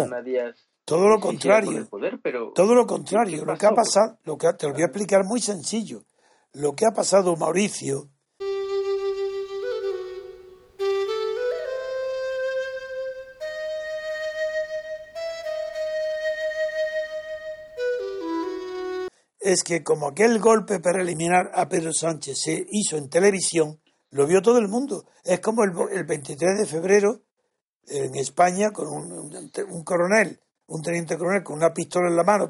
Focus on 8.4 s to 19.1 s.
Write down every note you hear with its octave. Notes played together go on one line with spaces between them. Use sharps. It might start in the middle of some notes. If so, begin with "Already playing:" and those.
Already playing: G4
B4
A4
G4
F#4
G4
A4
B4
E5
D#5
C5
D#5
E5
D#5
D#5
B4
G4
E4
F#4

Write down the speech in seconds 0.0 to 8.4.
Susana Díaz Todo lo contrario. todo lo contrario. Lo que ha pasado, lo que te lo voy a explicar muy sencillo. Lo que ha pasado, Mauricio,